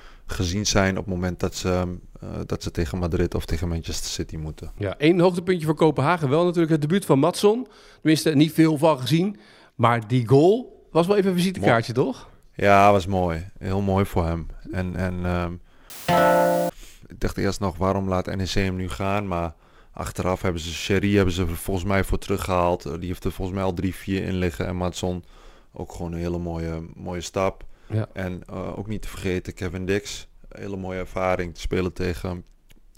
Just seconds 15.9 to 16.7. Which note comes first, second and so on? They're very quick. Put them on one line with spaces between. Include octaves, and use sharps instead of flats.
F3 E4 D4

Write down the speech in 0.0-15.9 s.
gezien zijn op het moment dat ze, ehm, eh, dat ze tegen Madrid of tegen Manchester City moeten. ja. één hoogtepuntje voor Kopenhagen wel natuurlijk het debuut van Matson. Tenminste, niet veel van gezien. Maar die goal was wel even een visitekaartje, toch? Ja, was mooi. Heel mooi voor hem. En, en ehm,